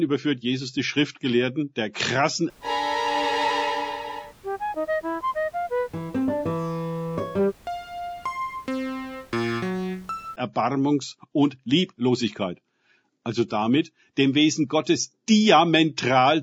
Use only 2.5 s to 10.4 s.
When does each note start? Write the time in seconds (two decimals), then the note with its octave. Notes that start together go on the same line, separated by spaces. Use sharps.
2.65 D4 A4 A#4 G#5 A#5 B5
4.44 G4
4.60 G#5
4.75 D#4
4.87 D#5
5.03 E4
5.22 C6
5.35 D#5
5.53 F5
5.70 B4
5.93 E3
6.14 C4
6.28 D4
6.45 E3
7.18 C#5
7.35 G3
7.67 F5
8.25 C6
8.68 C4
9.33 A#2
9.62 F#3
10.09 E6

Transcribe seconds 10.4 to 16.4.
Erbarmungs- und Lieblosigkeit, also damit dem Wesen Gottes diametral